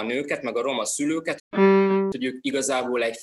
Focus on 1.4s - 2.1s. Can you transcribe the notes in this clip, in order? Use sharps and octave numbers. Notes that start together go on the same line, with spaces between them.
G3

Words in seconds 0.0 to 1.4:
nőket, meg a roma szülőket,